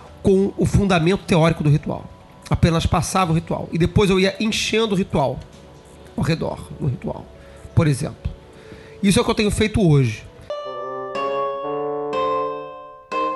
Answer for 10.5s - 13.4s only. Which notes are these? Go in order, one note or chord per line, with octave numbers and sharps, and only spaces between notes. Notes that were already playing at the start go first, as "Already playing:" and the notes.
Already playing: D5
C3
B2
C3
C#3 C#5
D3
C5
D#3 C5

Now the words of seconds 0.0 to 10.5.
com o fundamento teórico do ritual. Apenas passava o ritual. E depois eu ia enchendo o ritual ao redor do ritual. Por exemplo. Isso é o que eu tenho feito hoje.